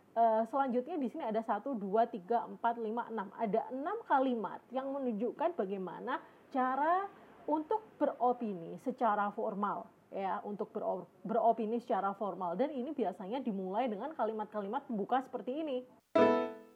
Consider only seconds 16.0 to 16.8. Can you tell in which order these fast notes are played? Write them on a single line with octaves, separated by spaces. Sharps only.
E4 B3 A4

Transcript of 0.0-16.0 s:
uh, selanjutnya di sini ada satu, dua, tiga, empat, lima, enam. Ada enam kalimat yang menunjukkan bagaimana cara untuk beropini secara formal ya untuk beropini secara formal. Dan ini biasanya dimulai dengan kalimat-kalimat pembuka seperti ini.